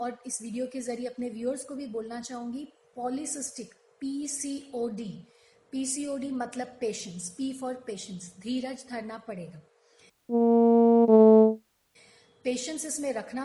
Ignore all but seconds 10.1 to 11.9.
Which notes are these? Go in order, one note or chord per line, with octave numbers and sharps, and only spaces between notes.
A#3
A3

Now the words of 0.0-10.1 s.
और इस वीडियो के ज़रिए अपने व्यूअर्स को भी बोलना चाहूँगी polycystic P C O D P C O D मतलब पेशेंस पी फॉर पेशेंस धीरज धरना पड़ेगा।